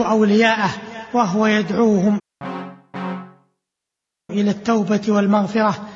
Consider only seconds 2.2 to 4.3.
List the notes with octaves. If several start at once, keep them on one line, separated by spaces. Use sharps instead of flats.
C#3 F#3 C4
C#3 F#3 C4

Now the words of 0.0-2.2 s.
أولياءه وهو يدعوهم